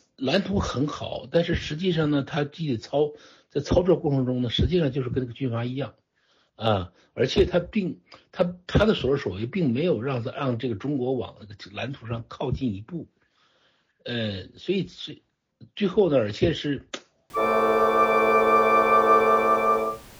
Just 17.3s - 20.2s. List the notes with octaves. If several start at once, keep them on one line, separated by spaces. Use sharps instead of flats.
C2 A2 A3 A4 D6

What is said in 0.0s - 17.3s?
蓝图很好，但是实际上呢，他具体操在操作过程中呢，实际上就是跟那个军阀一样啊，而且他并他他的所作所为并没有让他让这个中国往那个蓝图上靠近一步，呃，所以最最后呢，而且是